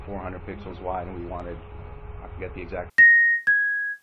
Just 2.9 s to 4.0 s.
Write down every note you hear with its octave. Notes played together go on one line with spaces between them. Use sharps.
A#6
G#6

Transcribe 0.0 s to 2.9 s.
400 pixels wide, and we wanted I forget the exact